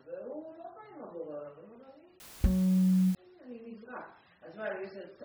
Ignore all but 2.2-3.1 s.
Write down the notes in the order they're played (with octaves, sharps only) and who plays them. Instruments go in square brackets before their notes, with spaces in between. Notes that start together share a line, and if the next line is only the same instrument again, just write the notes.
[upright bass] F#3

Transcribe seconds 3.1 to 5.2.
אני נזרק. אז מה, אני עושה,